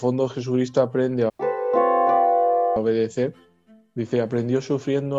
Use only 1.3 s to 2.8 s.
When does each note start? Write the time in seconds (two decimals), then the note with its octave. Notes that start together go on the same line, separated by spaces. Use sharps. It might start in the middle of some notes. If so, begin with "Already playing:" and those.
1.39 G4 A4 B4 C5
1.73 C4 F4 C#5
2.07 B4 D5 G5